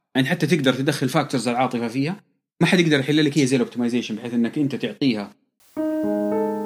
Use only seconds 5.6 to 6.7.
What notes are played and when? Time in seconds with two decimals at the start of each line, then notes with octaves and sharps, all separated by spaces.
5.77 D#4
6.03 G#3
6.31 A4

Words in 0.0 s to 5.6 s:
يعني حتى تقدر تدخل factors العاطفة فيها ما حد يقدر يحل لك هي زي ال optimization بحيث إنك أنت تعطيها